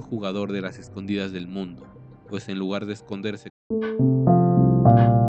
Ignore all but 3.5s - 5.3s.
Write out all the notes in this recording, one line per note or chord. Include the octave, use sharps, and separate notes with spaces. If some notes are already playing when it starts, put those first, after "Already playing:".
A3
C3
F3
C2
A#2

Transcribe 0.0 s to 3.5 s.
jugador de las escondidas del mundo, pues en lugar de esconderse